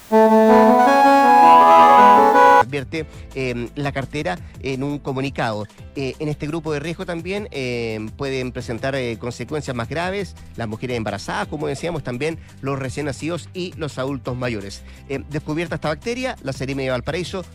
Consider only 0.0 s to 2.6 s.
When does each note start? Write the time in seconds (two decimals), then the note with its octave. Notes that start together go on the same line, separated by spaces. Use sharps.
0.12 A3
0.30 A3
0.48 B3
0.67 B3
0.79 F#5
0.86 C#4 G#5
1.05 C#4
1.23 B3
1.42 E4
1.60 G#4 D5
1.69 E5
1.78 B3 D5
1.88 C#5
1.97 G#3 B4
2.15 C#4 A4
2.33 C#4 B4